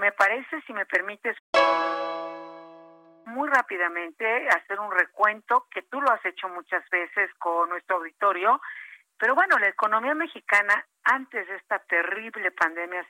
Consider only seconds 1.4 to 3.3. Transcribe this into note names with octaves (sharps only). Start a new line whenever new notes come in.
E3 C#5 E5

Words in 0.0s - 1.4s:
me parece, si me permites,